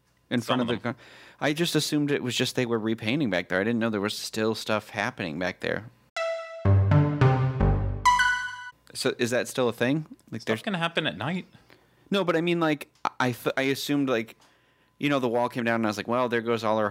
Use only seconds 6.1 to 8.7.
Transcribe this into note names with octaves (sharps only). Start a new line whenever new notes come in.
E5
G2
D3
C3
G1
B5
F#6